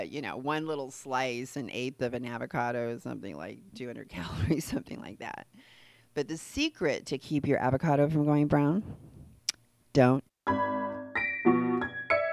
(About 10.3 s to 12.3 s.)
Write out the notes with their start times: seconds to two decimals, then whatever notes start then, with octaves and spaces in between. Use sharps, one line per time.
10.47 G#1 B5 G#6
11.15 A#6 B6 D7
11.45 B2 F3 B3 C#6
11.81 G#6
12.10 D5 E5 E6 G#6 C#7